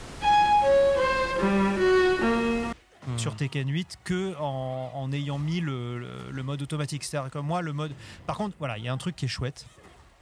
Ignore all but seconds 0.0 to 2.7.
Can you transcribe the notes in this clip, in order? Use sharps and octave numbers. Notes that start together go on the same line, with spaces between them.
G#5
C#5
C5
G3
F#4
A#3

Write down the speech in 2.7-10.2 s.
Hmm. sur Tekken 8 que en, en ayant mis le, le- le mode automatique. C'est-à-dire que moi, le mode. Par contre, voilà, il y a un truc qui est chouette.